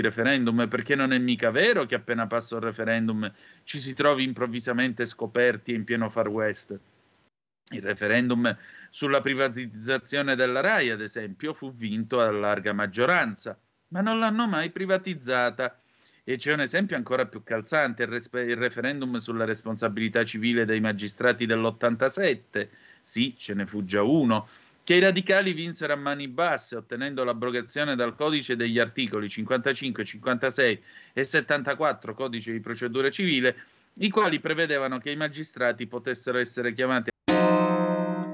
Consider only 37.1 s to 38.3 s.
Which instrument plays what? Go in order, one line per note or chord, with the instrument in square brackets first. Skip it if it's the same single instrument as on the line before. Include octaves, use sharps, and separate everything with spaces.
[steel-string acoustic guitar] F3 F#3 C5 [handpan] D#4